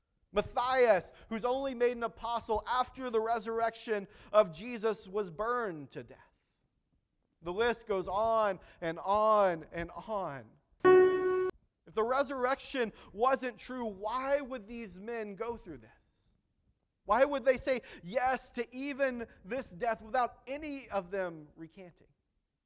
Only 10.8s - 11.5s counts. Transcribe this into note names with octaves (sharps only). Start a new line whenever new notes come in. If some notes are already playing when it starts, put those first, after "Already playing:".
F#4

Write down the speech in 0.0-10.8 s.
Matthias, who's only made an apostle after the resurrection of Jesus, was burned to death. The list goes on and on and on.